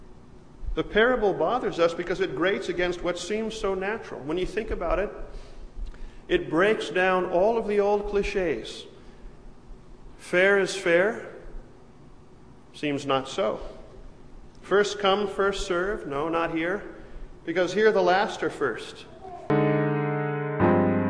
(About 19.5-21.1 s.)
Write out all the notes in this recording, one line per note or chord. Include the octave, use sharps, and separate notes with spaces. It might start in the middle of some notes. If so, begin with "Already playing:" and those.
Already playing: D3 G#3 D#4
G2 F3 G#3 C4